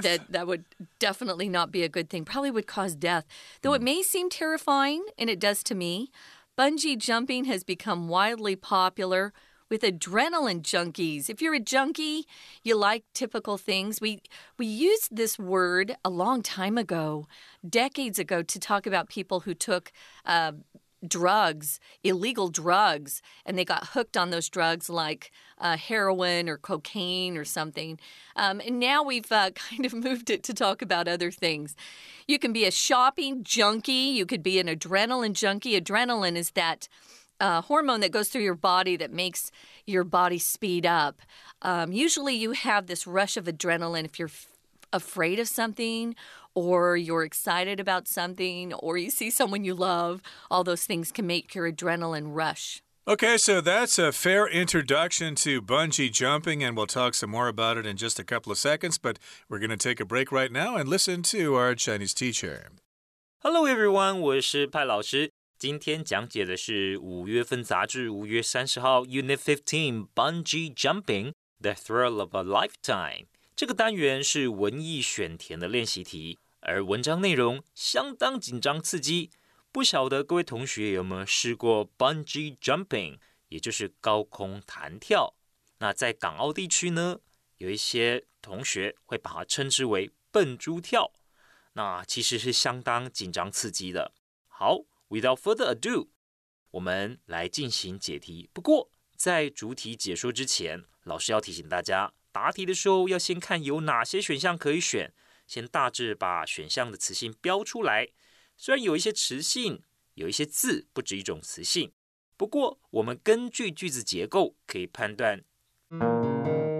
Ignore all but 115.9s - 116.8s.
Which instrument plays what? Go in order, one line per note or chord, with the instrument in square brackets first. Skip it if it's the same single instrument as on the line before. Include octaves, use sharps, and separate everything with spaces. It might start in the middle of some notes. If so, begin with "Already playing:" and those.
Already playing: [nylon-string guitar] E3
[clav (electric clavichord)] A#2 [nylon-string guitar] A#3
[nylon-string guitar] C#3
D#3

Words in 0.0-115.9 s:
That that would definitely not be a good thing. Probably would cause death. Though mm. it may seem terrifying, and it does to me, bungee jumping has become wildly popular with adrenaline junkies. If you're a junkie, you like typical things. We we used this word a long time ago, decades ago, to talk about people who took uh, drugs, illegal drugs, and they got hooked on those drugs like uh, heroin or cocaine or something. Um, and now we've uh, kind of moved it to talk about other things. You can be a shopping junkie, you could be an adrenaline junkie. Adrenaline is that. Uh, hormone that goes through your body that makes your body speed up. Um, usually, you have this rush of adrenaline if you're afraid of something or you're excited about something or you see someone you love, all those things can make your adrenaline rush. Okay, so that's a fair introduction to bungee jumping, and we'll talk some more about it in just a couple of seconds. But we're going to take a break right now and listen to our Chinese teacher. Hello, everyone，我是派老师。今天讲解的是五月份杂志五月三十号 Unit Fifteen Bungee Jumping: The Thrill of a Lifetime。这个单元是文艺选填的练习题， 而文章内容相当紧张刺激。不晓得各位同学有没有试过 bungee jumping，也就是高空弹跳？那在港澳地区呢，有一些同学会把它称之为笨猪跳。那其实是相当紧张刺激的。好，without further ado，我们来进行解题。不过在主题解说之前，老师要提醒大家。答题的时候要先看有哪些选项可以选，先大致把选项的词性标出来。虽然有一些词性，有一些字不止一种词性，不过我们根据句子结构可以判断